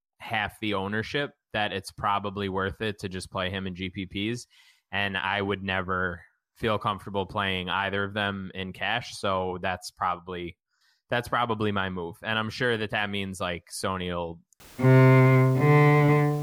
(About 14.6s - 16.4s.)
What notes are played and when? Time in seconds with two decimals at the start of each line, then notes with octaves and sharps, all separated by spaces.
14.81 C3
15.59 D3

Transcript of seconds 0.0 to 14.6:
half the ownership, that it's probably worth it to just play him in GPPs. And I would never feel comfortable playing either of them in cash. So that's probably that's probably my move. And I'm sure that that means like Sony will